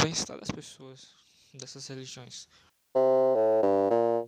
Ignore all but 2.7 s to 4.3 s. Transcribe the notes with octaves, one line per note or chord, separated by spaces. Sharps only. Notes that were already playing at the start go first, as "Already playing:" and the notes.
C3
A2
G2
A#2